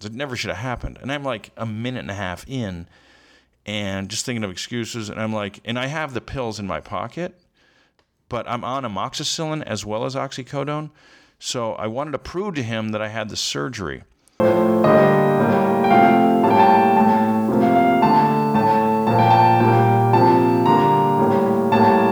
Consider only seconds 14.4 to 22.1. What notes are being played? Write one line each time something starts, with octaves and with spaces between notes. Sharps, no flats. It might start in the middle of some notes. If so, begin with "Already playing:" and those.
Already playing: A2 F3 A3 C5
D3 G3 A#3 D#5
A2 G3 A#3
G5
C3 F3 A3 F5
A2 G3 A#3 A5
G5
A5
A2 A3 A5
C3 F3 A#3
F5
F5
D3 A3 A5
A2 A3 A5
A#2 F3 A#3 A5
G5
A5
A#2 G3 A#3 G5
C3 F3 A#3 A5
D3 G3 A#3 A#5
A2 G3 A#3
A2 G3 A#3 A5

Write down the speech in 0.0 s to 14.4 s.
It never should have happened. And I'm like a minute and a half in, and just thinking of excuses. And I'm like, and I have the pills in my pocket, but I'm on amoxicillin as well as oxycodone. So I wanted to prove to him that I had the surgery.